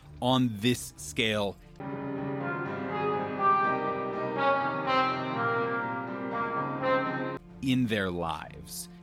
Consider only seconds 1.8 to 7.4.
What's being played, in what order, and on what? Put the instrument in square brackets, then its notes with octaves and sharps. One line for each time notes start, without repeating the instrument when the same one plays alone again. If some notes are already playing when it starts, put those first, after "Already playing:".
Already playing: [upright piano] F1 D#2 C#3 G3
F1
D#2 C#3 G3
[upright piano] G#1 [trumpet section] F4
[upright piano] G#2 G3 C4
[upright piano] G#1 [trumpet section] G#4
[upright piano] G#2 G3 C4
[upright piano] C#2 [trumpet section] G4
[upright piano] C3 G3 A#3 D#4
C#2
C3 G3 A#3 D#4
[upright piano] F2 [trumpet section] C#4
[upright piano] C3 D#3
[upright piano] F2 [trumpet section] C4
[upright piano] C3 D#3
[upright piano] A#2 [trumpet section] A#3
[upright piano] G3 C4 G4 A#4
A#2
G3 C4 G4 A#4
[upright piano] C#2 [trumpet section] A#3
[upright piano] C#3 F3 C4 D#4
[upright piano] C#2 [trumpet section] C4
[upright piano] C#3 F3 C4 D#4